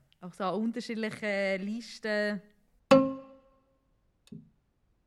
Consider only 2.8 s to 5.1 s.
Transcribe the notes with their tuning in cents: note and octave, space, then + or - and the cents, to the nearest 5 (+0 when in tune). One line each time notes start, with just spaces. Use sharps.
C4 +40